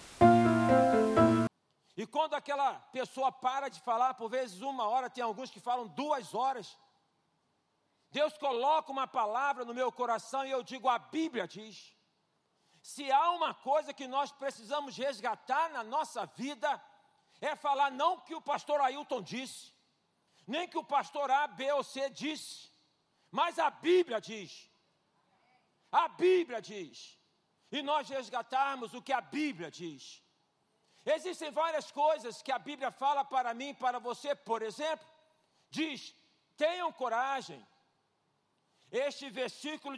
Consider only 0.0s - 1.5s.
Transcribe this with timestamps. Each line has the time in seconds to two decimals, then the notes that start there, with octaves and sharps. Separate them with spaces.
0.21 A#2 F4 F5
0.45 E4
0.69 C4
0.93 A3
1.16 A#2 E4 E5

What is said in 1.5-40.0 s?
E quando aquela pessoa para de falar, por vezes uma hora, tem alguns que falam duas horas. Deus coloca uma palavra no meu coração e eu digo: a Bíblia diz. Se há uma coisa que nós precisamos resgatar na nossa vida, é falar não que o pastor Ailton disse, nem que o pastor A, B ou C disse, mas a Bíblia diz. A Bíblia diz. E nós resgatarmos o que a Bíblia diz. Existem várias coisas que a Bíblia fala para mim e para você, por exemplo, diz: tenham coragem. Este versículo